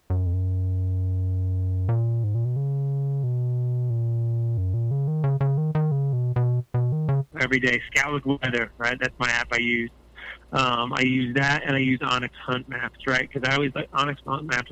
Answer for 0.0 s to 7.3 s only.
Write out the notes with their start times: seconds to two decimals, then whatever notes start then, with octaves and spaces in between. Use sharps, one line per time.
0.10 F#2
0.26 F2
0.33 F#2
1.89 A#2
2.24 G#2
2.35 A#2
2.45 B2
2.56 C#3
3.23 B2
3.90 A#2
4.57 F#2
4.74 A#2
4.91 C#3
5.08 D#3
5.24 C#3
5.41 C#3
5.58 D#3
5.75 D#3
5.91 C#3
6.13 B2
6.36 B2
6.74 B2
6.92 D#3
7.09 C#3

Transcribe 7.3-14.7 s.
every day. Scout weather, right? That's my app I use. Um, I use that, and I use onX Hunt Maps, right? Because I always like onX Hunt Maps.